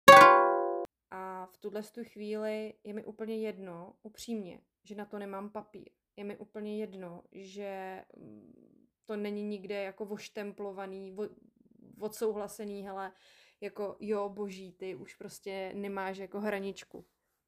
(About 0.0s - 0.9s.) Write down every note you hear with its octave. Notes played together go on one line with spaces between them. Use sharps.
F4 G4 B4 C#5